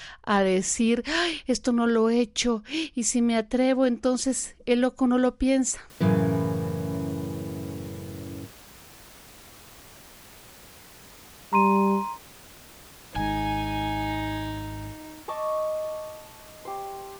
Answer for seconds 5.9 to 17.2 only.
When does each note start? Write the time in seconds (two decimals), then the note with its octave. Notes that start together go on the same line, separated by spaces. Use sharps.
6.00 F#2 A2 C#3 E3
11.53 G3 A#5 C6 D#7
13.16 G#1 G#2 D#4 G#5
15.28 D#5 A5 C#6 D6
16.65 G4 C5